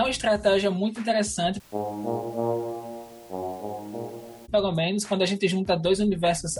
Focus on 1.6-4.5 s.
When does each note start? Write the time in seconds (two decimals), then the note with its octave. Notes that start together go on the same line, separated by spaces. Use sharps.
1.72 G#2
2.04 A#2
2.36 A#2
3.31 F#2
3.61 G#2
3.93 A#2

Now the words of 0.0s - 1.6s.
uma estratégia muito interessante,